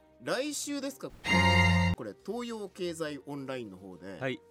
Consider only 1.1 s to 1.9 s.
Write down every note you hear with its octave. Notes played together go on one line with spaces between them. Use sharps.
F#2 F3 A#5 C7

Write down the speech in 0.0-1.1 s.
来週ですか？